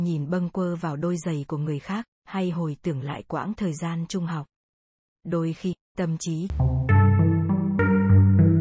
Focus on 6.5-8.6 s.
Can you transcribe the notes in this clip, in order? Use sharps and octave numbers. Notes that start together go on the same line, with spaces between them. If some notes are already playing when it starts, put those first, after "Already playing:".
Already playing: D2
C3
G2 A4
E3
G3
G2 A#4
G2
E3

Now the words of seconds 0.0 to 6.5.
nhìn bâng quơ vào đôi giày của người khác, hay hồi tưởng lại quãng thời gian trung học. Đôi khi, tâm trí